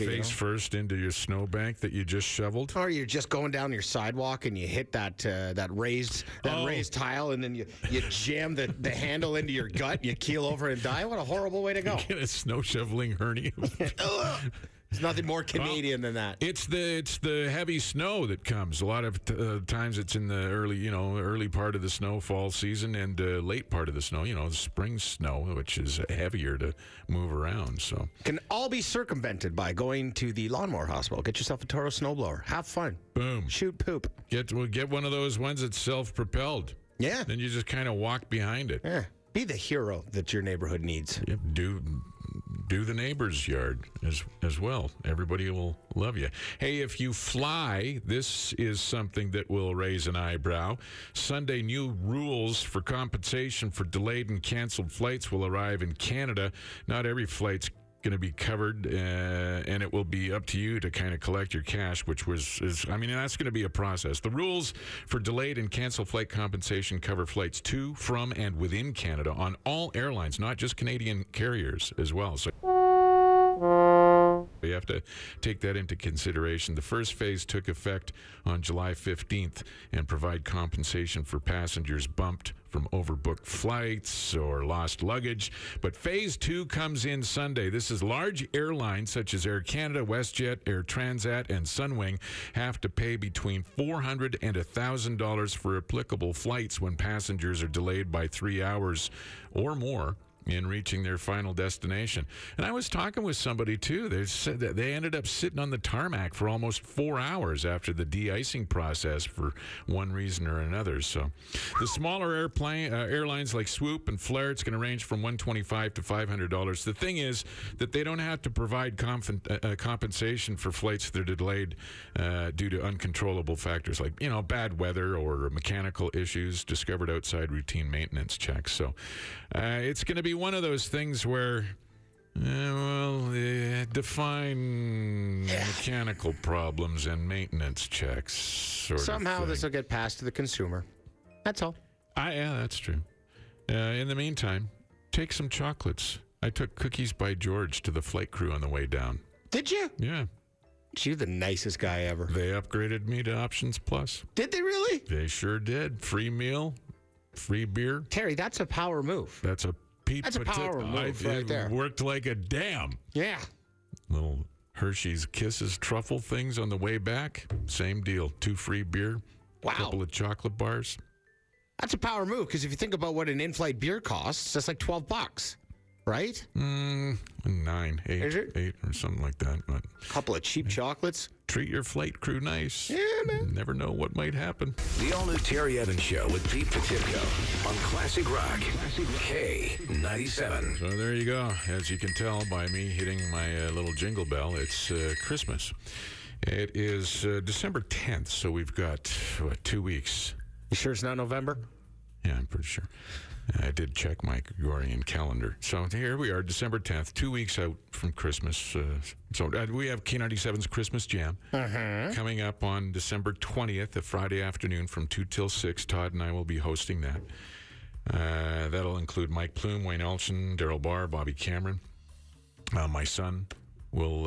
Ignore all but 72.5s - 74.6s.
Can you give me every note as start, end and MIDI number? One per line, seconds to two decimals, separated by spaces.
72.66 73.54 66
73.59 74.39 53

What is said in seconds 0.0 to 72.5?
you Face know, first into your snowbank that you just shoveled. or you're just going down your sidewalk and you hit that uh, that raised that Oh. raised tile and then you, you jam the, the handle into your gut, you keel over and die. What a horrible way to go. Get a snow shoveling hernia. There's nothing more Canadian than that. It's the it's the heavy snow that comes. A lot of uh, times it's in the early you know early part of the snowfall season and uh, late part of the snow. You know the spring snow, which is heavier to move around. So Can all be circumvented by going to the lawnmower hospital. Get yourself a Toro snowblower. Have fun. boom, Shoot poop. get well, get one of those ones that's self propelled. Yeah. Then you just kind of walk behind it. Yeah. Be the hero that your neighborhood needs. Yep, do do the neighbor's yard as as well. Everybody will love you. Hey, if you fly, this is something that will raise an eyebrow. Sunday, new rules for compensation for delayed and canceled flights will arrive in Canada. Not every flight's going to be covered, uh, and it will be up to you to kind of collect your cash, which was, is, I mean, that's going to be a process. The rules for delayed and canceled flight compensation cover flights to, from, and within Canada on all airlines, not just Canadian carriers as well. So